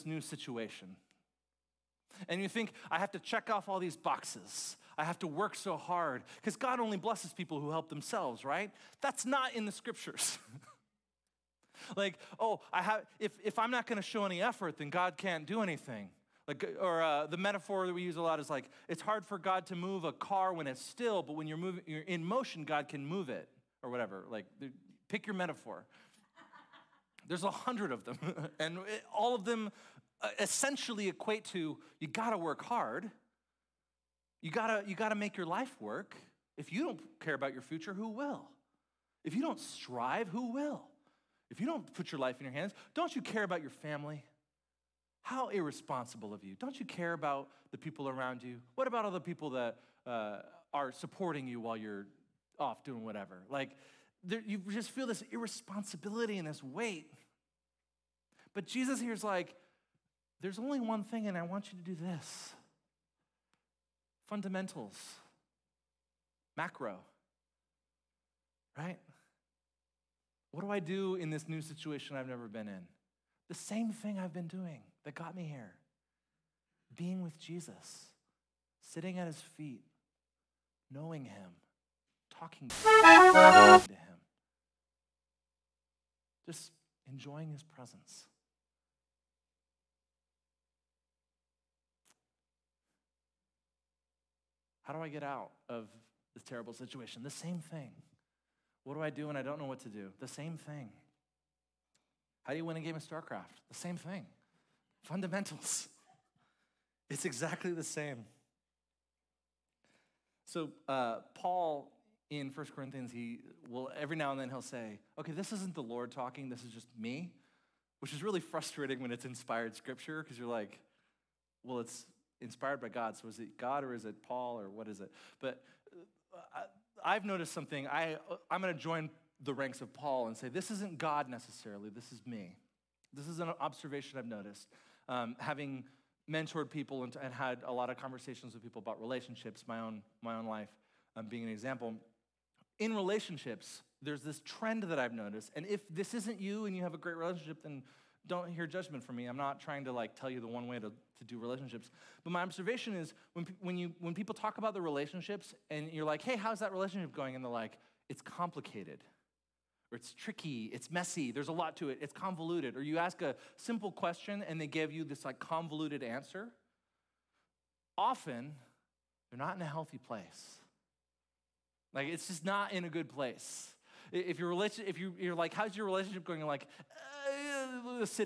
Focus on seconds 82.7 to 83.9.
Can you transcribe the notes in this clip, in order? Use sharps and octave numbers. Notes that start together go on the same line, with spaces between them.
A4
E4 E5 G#5 A5
F#4
F#3 D#4 F#5
G#2 F#4 F6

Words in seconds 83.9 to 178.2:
to him, just enjoying his presence. How do I get out of this terrible situation? The same thing. What do I do when I don't know what to do? The same thing. How do you win a game of StarCraft? The same thing. Fundamentals. It's exactly the same. So, uh, Paul in 1 Corinthians, he will every now and then he'll say, Okay, this isn't the Lord talking, this is just me, which is really frustrating when it's inspired scripture because you're like, Well, it's inspired by God, so is it God or is it Paul or what is it? But uh, I've noticed something. I, I'm going to join the ranks of Paul and say, this isn't God necessarily, this is me. This is an observation I've noticed. Um, having mentored people and, and, had a lot of conversations with people about relationships, my own, my own life um, being an example. In relationships, there's this trend that I've noticed. And if this isn't you and you have a great relationship, then don't hear judgment from me. I'm not trying to like tell you the one way to, to do relationships. But my observation is when, when, you, when people talk about the relationships and you're like, hey, how's that relationship going? And they're like, it's complicated or it's tricky, it's messy, there's a lot to it, it's convoluted. Or you ask a simple question and they give you this like convoluted answer. Often, they're not in a healthy place. Like it's just not in a good place. If your relation, if you, you're like, how's your relationship going? You're like, uh, sit